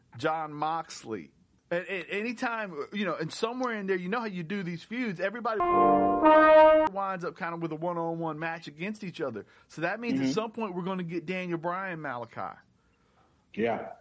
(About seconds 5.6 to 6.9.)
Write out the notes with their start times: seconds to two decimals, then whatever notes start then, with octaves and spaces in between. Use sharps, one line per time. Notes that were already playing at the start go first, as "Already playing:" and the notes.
Already playing: F4
5.70 G2 D3 G3 A#3
6.22 D#4